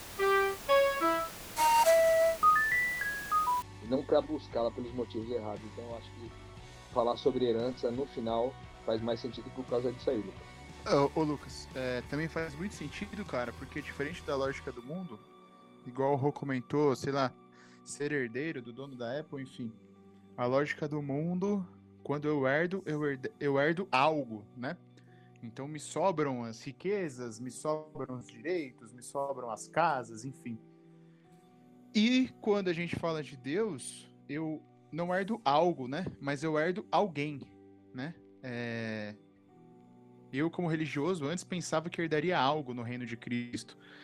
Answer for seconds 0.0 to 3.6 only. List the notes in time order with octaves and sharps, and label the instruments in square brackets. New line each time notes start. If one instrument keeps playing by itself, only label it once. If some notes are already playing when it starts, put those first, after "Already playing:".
[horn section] G4
C#5
E4
[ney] A#5
E5
[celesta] D#6
A6
B6
G#6
D#6
B5